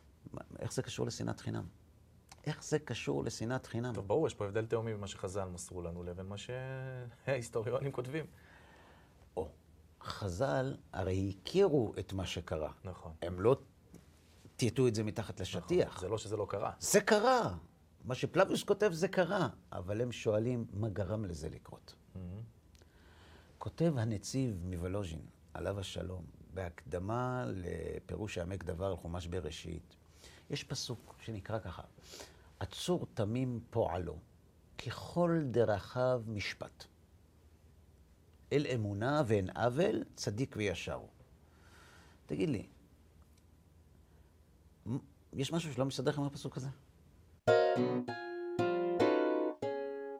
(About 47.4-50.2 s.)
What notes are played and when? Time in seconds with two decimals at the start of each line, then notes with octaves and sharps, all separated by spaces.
47.47 F#4 A#4 C5 C#5 D#5 F5
47.76 B2 D3 F#3 B3
48.08 F4 G#5
48.59 F3 G3 F4 C5
49.00 C#4 D#4 F4 F#4 A4 B4
49.62 C#4 G#4